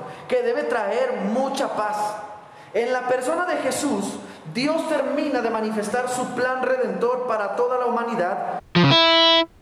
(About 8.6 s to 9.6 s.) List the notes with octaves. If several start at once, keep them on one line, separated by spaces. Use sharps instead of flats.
F3
C#3
E4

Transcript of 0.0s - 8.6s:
que debe traer mucha paz. En la persona de Jesús, Dios termina de manifestar su plan redentor para toda la humanidad